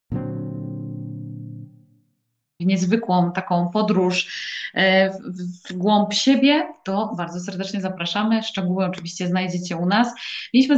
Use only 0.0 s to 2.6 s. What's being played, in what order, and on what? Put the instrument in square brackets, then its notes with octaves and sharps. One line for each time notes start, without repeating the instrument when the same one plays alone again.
[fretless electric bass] A#2 D3 F#3 C4